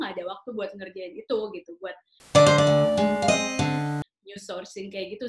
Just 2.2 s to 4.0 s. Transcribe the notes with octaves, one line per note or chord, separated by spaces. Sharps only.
D3 D5
C5
D5
D2
G#3
F5
C4 D#5
D3